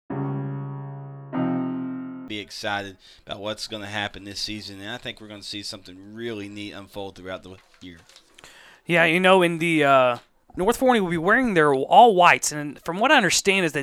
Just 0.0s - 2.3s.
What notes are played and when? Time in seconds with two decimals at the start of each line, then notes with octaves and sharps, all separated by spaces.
0.10 C#2 C#3 G3 C#4
1.33 C3 F3 C4 D#4